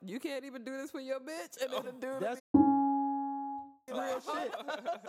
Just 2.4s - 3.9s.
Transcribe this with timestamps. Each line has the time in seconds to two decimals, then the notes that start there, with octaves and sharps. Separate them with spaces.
2.54 C#4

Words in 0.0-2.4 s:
you can't even do this for your bitch, and then the oh, dude will That's